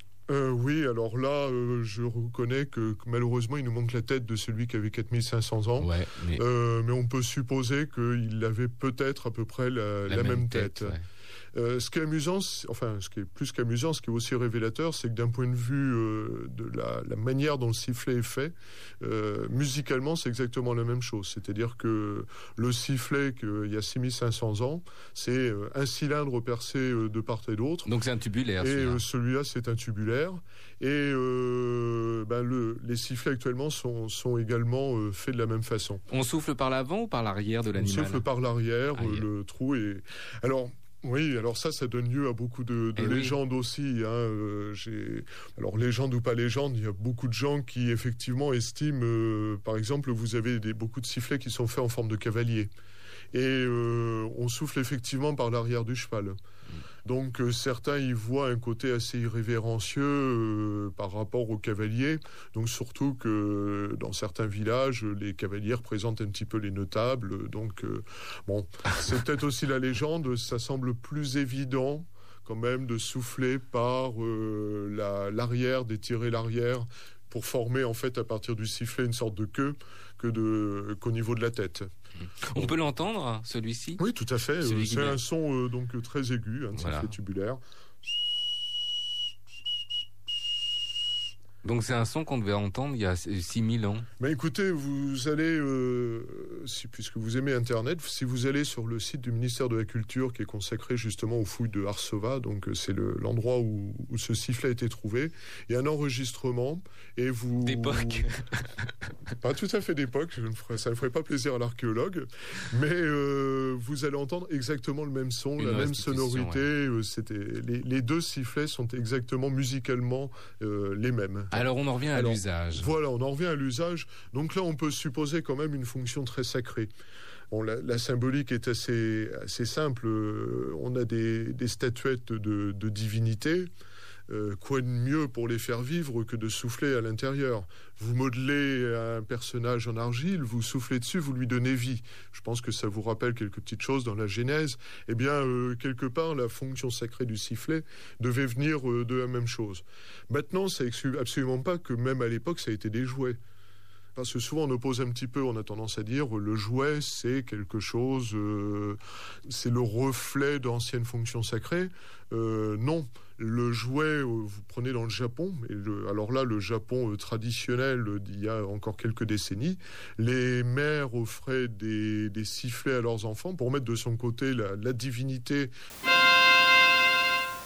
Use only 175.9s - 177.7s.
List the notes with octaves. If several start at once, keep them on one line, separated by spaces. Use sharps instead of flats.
C5 F5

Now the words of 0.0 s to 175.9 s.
Euh, oui, alors là, euh, je reconnais que, malheureusement, il nous manque la tête de celui qui avait 4500 ans. Euh, mais... on peut supposer qu'il avait peut-être à peu près la, même, tête. Euh, ce qui est amusant, enfin, ce qui est plus qu'amusant, ce qui est aussi révélateur, c'est que d'un point de vue euh, de la, manière dont le sifflet est fait, euh, musicalement, c'est exactement la même chose. C'est-à-dire que le sifflet qu'il y a 6500 ans, c'est un cylindre percé de part et d'autre. Donc c'est un tubulaire. Et celui-là, c'est un tubulaire. Et ben le, les sifflets actuellement sont, sont également faits de la même façon. On souffle par l'avant ou par l'arrière de l'animal? On souffle par l'arrière. Le trou est. Alors oui, alors ça, ça donne lieu à beaucoup de, de eh légendes aussi. Hein. Euh, alors légende ou pas légende, il y a beaucoup de gens qui effectivement estiment, euh, par exemple, vous avez des, beaucoup de sifflets qui sont faits en forme de cavalier et euh, on souffle effectivement par l'arrière du cheval. Donc euh, certains y voient un côté assez irrévérencieux euh, par rapport aux cavaliers. Donc surtout que dans certains villages, les cavaliers représentent un petit peu les notables. Donc bon, c'est peut-être aussi la légende. Ça semble plus évident quand même de souffler par l'arrière, d'étirer l'arrière pour former en fait à partir du sifflet une sorte de queue que de qu'au niveau de la tête. On peut l'entendre celui-ci? Oui, tout à fait. C'est un son euh, donc très aigu, un sifflet tubulaire. Donc c'est un son qu'on devait entendre il y a 6000 ans. Mais écoutez, vous allez, euh, si, puisque vous aimez Internet, si vous allez sur le site du ministère de la Culture qui est consacré justement aux fouilles de Arsova, donc euh, c'est l'endroit où, ce sifflet a été trouvé, il y a un enregistrement et vous... D'époque Pas tout à fait d'époque, ça ne ferait pas plaisir à l'archéologue, mais euh, vous allez entendre exactement le même son, la même sonorité. C'était les, les, deux sifflets sont exactement musicalement les mêmes. Alors on en revient à l'usage. Voilà, on en revient à l'usage. Donc là, on peut supposer quand même une fonction très sacrée. Bon, la, symbolique est assez, assez simple. Euh, on a des, statuettes de, de divinités. Euh, quoi de mieux pour les faire vivre que de souffler à l'intérieur? Vous modelez un personnage en argile, vous soufflez dessus, vous lui donnez vie. Je pense que ça vous rappelle quelques petites choses dans la Genèse. Eh bien, euh, quelque part, la fonction sacrée du sifflet devait venir euh, de la même chose. Maintenant, ça n'exclut absolument pas que même à l'époque, ça a été des jouets. Parce que souvent on oppose un petit peu, on a tendance à dire le jouet c'est quelque chose, c'est le reflet d'anciennes fonctions sacrées. non, le jouet, vous prenez dans le Japon, et alors là, le Japon traditionnel d'il y a encore quelques décennies, les mères offraient des, des, sifflets à leurs enfants pour mettre de son côté la, la divinité